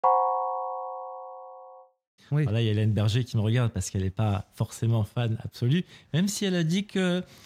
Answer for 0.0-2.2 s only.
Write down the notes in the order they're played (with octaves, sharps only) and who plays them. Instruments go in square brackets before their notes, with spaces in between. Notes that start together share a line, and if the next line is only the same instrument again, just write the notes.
[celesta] C5 F#5 G#5 A#5 B5 C#6